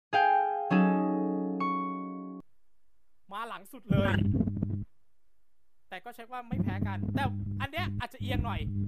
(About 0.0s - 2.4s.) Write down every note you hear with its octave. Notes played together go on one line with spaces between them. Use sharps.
G#4 F5 G5
F#3 C#4 D#4 G#4 A4
C#6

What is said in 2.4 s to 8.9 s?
มาหลังสุดเลยแต่ก็เช็คว่าไม่แพ้กัน แต่อันเนี้ยอาจจะเอียงหน่อย